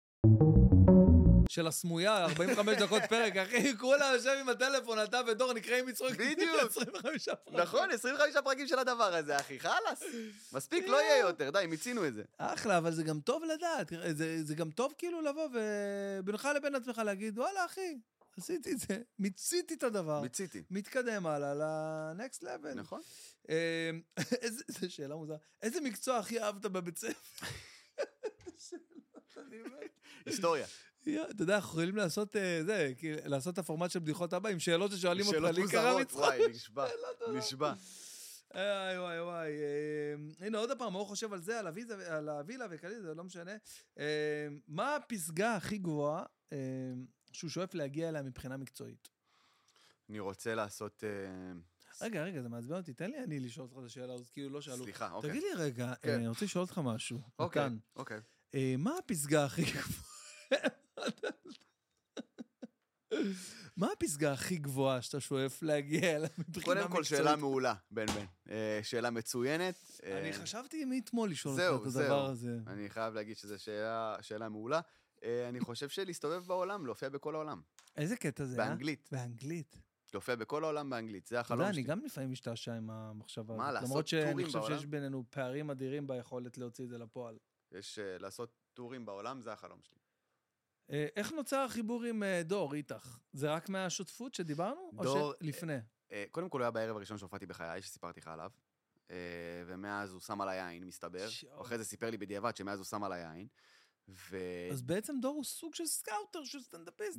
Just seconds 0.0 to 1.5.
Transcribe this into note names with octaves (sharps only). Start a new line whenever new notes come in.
A2
D#3
B1
F#2
F#3
E2
A#1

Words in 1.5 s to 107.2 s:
של- של הסמויה, 45 דקות פרק, אחי, כולה יושב עם הטלפון, אתה ודור נקראים מצחוק. בדיוק. 25 פרקים. נכון, 25 פרקים של הדבר הזה, אחי, חלאס. מספיק, לא יהיה יותר, די, מיצינו את זה. אחלה, אבל זה גם טוב לדעת, זה, זה גם טוב כאילו לבוא ובינך לבין עצמך להגיד, וואלה, אחי, עשיתי את זה, מיציתי את הדבר, מיציתי. מתקדם הלאה ל-next level. נכון. אה, איזה, זו שאלה מוזרה. איזה מקצוע הכי אהבת בבית ספר? היסטוריה. אתה יודע, אנחנו יכולים לעשות אה, זה, לעשות את הפורמט של בדיחות הבא עם שאלות ששואלים אותך, לי קרה מוזרות, מצחוק. וואי, נשבע. נשבע. וואי וואי וואי. אה, הנה עוד פעם, הוא חושב על זה, על הווילה וכאלה, זה לא משנה. אה, מה הפסגה הכי גבוהה שהוא שואף להגיע אליה מבחינה מקצועית? אני רוצה לעשות... אה, רגע, רגע, זה מעצבן אותי, תן לי אני לשאול אותך את השאלה הזאת, כאילו לא שאלו. סליחה, אוקיי. תגיד לי רגע, כן. אה, אני רוצה לשאול אותך משהו. אוקיי, אוקיי. אה, מה הפסגה הכי גבוהה? מה הפסגה הכי גבוהה שאתה שואף להגיע אליה מבחינה מקצועית? קודם כל, שאלה מעולה, בן בן. שאלה מצוינת. אני חשבתי מאתמול לשאול זהו, אותך את זהו. הדבר הזה. אני חייב להגיד שזו שאלה מעולה. אה, אני חושב שלהסתובב בעולם, להופיע בכל העולם. איזה קטע זה, אה? באנגלית. באנגלית. להופיע בכל העולם באנגלית, זה אתה החלום יודע, שלי. אני גם לפעמים משתעשע עם המחשבה מה, הזאת. לעשות למרות שאני טורים חושב בעולם? שיש בינינו פערים אדירים ביכולת להוציא את זה לפועל. יש אה, לעשות טורים בעולם, זה החלום שלי. אה, איך נוצר החיבור עם דור, איתך? זה רק מהשותפות שדיברנו? דור- או שלפני? קודם כל, הוא היה בערב הראשון שהופעתי בחיי, שסיפרתי לך עליו. ומאז הוא שם עליי עין, מסתבר. אחרי זה סיפר לי בדיעבד שמאז הוא שם עליי עין. ו... אז בעצם דור הוא סוג של scouter, של סטנדאפיסט.